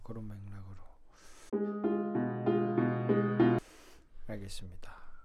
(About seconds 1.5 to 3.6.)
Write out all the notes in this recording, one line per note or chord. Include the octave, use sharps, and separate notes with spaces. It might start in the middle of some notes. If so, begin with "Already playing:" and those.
G#3 G#4
G#3 F4
B2
G#3 F4
B2
G#3
B2 F4